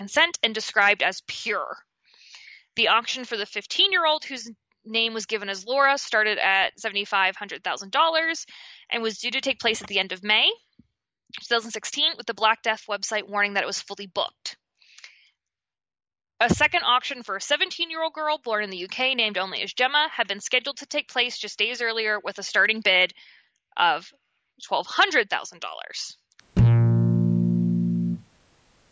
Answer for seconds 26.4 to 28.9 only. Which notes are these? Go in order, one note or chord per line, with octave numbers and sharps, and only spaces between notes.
A#2 F3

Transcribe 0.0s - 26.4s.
consent and described as pure. The auction for the 15 year old, whose name was given as Laura, started at $7,500,000 and was due to take place at the end of May 2016, with the Black Death website warning that it was fully booked. A second auction for a 17 year old girl born in the UK, named only as Gemma, had been scheduled to take place just days earlier with a starting bid of $1,200,000.